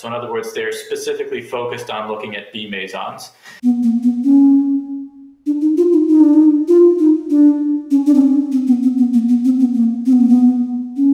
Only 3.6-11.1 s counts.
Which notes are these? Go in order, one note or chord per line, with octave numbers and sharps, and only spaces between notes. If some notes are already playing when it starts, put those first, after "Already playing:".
B3
A#3
B3
C#4
D4
D#4
F4
D#4
D#4
D4
D#4
F4
D#4
D4
C#4
D4
C4
C#4
C4
B3
C4
B3
A#3
B3
C4
B3
A#3
C4
B3
A#3
B3
C#4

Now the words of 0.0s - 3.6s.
So in other words, they're specifically focused on looking at B mesons.